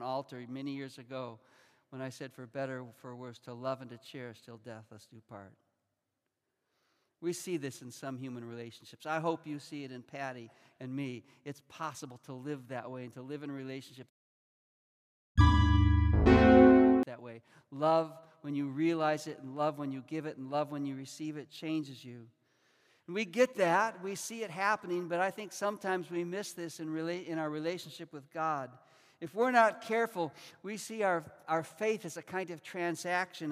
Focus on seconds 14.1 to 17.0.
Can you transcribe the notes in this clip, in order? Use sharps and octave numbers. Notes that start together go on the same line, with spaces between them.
D#2 G#2 D4 B5 D6 G#6
G#1
A3 C4 F#4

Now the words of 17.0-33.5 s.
that way. Love when you realize it, and love when you give it, and love when you receive it changes you. And we get that, we see it happening, but I think sometimes we miss this in, rela- in our relationship with God. If we're not careful, we see our, our faith as a kind of transaction,